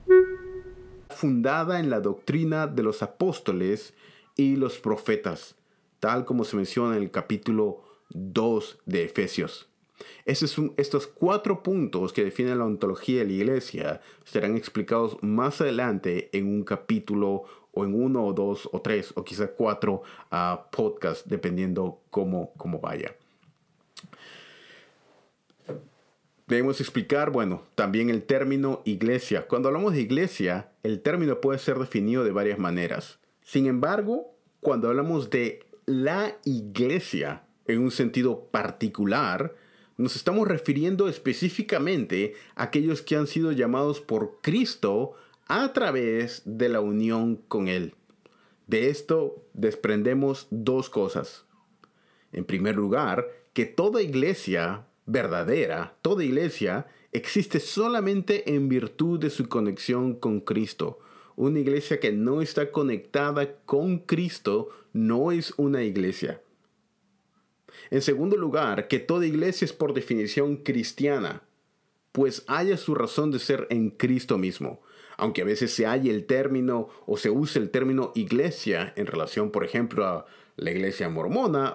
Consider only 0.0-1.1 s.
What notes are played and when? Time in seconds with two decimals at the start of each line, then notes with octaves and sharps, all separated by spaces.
0.09 F#4